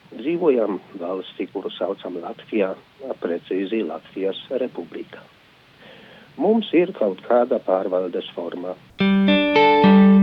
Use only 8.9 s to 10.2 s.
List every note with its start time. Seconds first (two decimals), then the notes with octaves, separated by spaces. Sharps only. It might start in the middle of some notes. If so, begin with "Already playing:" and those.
9.00 G3
9.28 D4
9.56 A4
9.84 G3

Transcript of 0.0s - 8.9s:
Dzīvojam valstī, kuru saucam Latvijā, precīzi Latvijas republika. Mums ir kaut kāda pārvaldes forma,